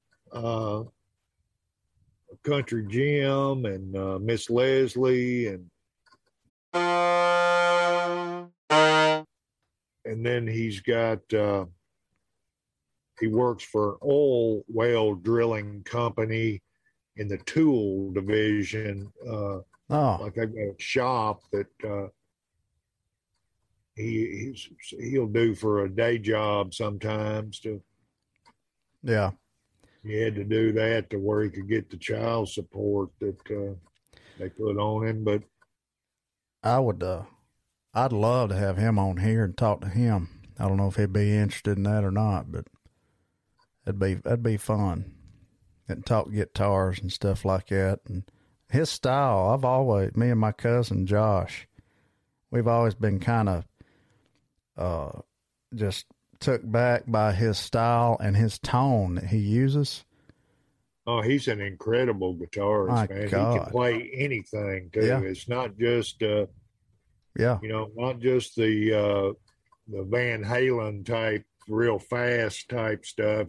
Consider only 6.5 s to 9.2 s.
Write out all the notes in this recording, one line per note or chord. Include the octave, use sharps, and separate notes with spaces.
F3
D#3